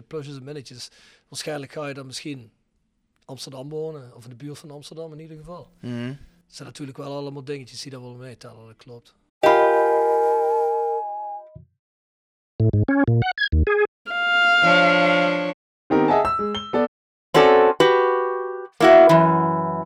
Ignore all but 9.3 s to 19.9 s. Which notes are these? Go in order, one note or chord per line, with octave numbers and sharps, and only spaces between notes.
F4 G4 A#4 D#5 G#5 B5
A2
G#2
C#4
A#2
F#5
G#6
D#2
G#4
F5
F3 D4 C#5
D#3 B3 C4 D#4 G4 A#4
G#4 D#5 E5 F#5 G#5 A5
E6
G#3
G7
B3 A4 D5
C4 C#4 F#4 A4 D5
F#4 G4 B4
A#3 E4 F#4
F#2 E3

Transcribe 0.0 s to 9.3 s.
de plusjes en minnetjes. Waarschijnlijk ga je dan misschien Amsterdam wonen, of in de buurt van Amsterdam in ieder geval. Mhm. Het zijn natuurlijk wel allemaal dingetjes die daar wel meetellen, dat klopt.